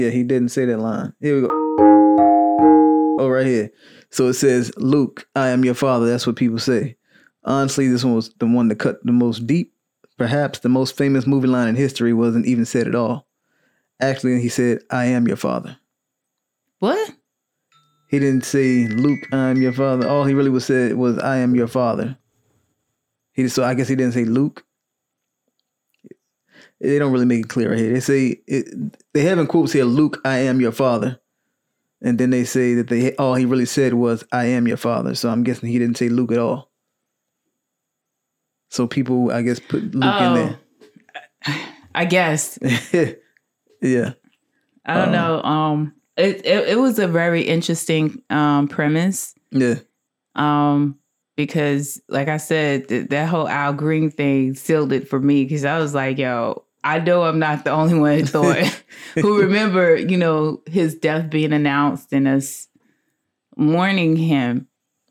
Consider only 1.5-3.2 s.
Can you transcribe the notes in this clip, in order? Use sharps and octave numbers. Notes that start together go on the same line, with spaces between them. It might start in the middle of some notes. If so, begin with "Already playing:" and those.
Already playing: D#4 A#4 A#5 D#6
D#4 G#4 C5 G#5
F5
D#4 A#4 G#5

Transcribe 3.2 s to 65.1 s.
Oh, right here. So it says, Luke, I am your father. That's what people say. Honestly, this one was the one that cut the most deep. Perhaps the most famous movie line in history wasn't even said at all. Actually, he said, I am your father. What? He didn't say, Luke, I am your father. All he really was said was, I am your father. He so I guess he didn't say Luke. They don't really make it clear right here. They say it, they have in quotes here, Luke, I am your father. And then they say that they all he really said was, I am your father. So I'm guessing he didn't say Luke at all. So people, I guess, put Luke Oh. In there. I guess. yeah. I don't Uh. know. Um it, it it was a very interesting um premise. Yeah. Um because like I said, th- that whole Al Green thing sealed it for me because I was like, yo, I know I'm not the only one who thought who remember, you know, his death being announced and us mourning him.